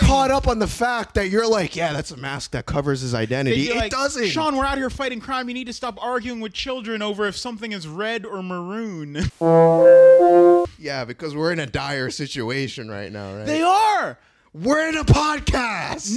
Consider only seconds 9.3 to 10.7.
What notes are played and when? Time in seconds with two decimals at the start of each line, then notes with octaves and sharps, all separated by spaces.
9.42 E3
9.79 C5
10.19 F4